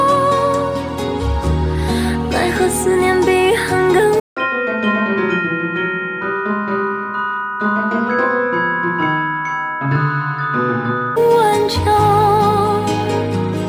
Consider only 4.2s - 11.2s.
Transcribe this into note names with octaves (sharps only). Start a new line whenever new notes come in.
C4 F6 A#6 D#7 G7
B3
A3
G#3 F6 A#6 D#7 G7
A3
G3
F#3
F3 F6 A#6 D#7 G7
E3
F3
F#3 F6 A#6 D#7 G7
G3 B5 D#6 F#6
G#3
G3 B5 D#6 F#6
B5 D#6 F#6
G#3 B5 D#6 F#6
A3
A#3
B3 B5 E6 G#6 C#7
C4
B3
F3 B5 E6 G#6 C#7
F3
D#3 B5 E6 G#6 C#7
B5 E6 G#6 C#7
C#3
D3 D#6 F#6 A6
D#6 F#6 A6
B2
A#2
B2 D#6 F#6 A6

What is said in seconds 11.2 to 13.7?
顽强，